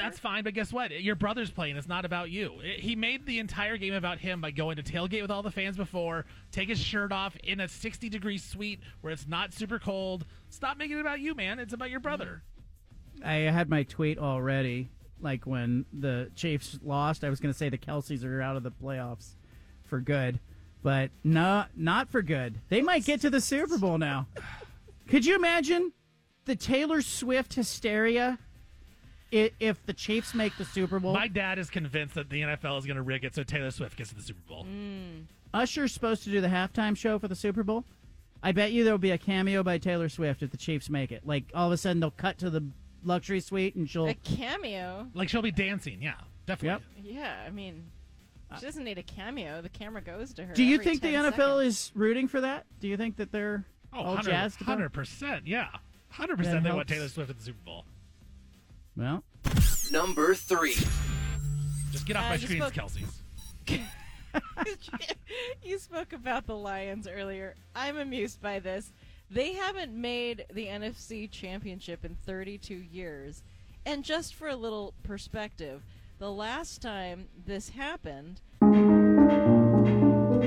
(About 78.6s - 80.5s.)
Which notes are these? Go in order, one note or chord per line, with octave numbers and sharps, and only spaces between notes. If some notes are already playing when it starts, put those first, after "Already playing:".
G#3
D#4
D4
A#2
G#3
D4
B3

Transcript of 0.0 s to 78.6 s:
That's fine, but guess what? Your brother's playing. It's not about you. It- he made the entire game about him by going to tailgate with all the fans before, take his shirt off in a 60 degree suite where it's not super cold. Stop making it about you, man. It's about your brother. I had my tweet already. Like when the Chiefs lost, I was going to say the Kelces are out of the playoffs for good, but no, not for good. They might get to the Super Bowl now. Could you imagine the Taylor Swift hysteria if the Chiefs make the Super Bowl? My dad is convinced that the NFL is going to rig it so Taylor Swift gets to the Super Bowl. Mm. Usher's supposed to do the halftime show for the Super Bowl. I bet you there'll be a cameo by Taylor Swift if the Chiefs make it. Like all of a sudden they'll cut to the luxury suite and she'll a cameo. Like she'll be dancing. Yeah, definitely. Yeah, I mean, she doesn't need a cameo. The camera goes to her. Do you every think the 10 NFL seconds. is rooting for that? Do you think that they're Oh, all 100 jazzed about it? 100%. Yeah. 100% That they want helps. Taylor Swift at the Super Bowl. Well, Number three. Just get off Uh, my you screens, spoke- Kelce's. you spoke about the Lions earlier. I'm amused by this. They haven't made the NFC Championship in 32 years. And just for a little perspective, the last time this happened,